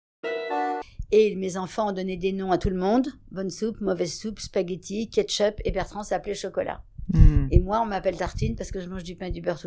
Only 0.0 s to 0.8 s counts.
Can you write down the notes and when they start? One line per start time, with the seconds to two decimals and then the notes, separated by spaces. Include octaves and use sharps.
0.24 A#4 B4 E5 F#5
0.50 D4 F#4 A5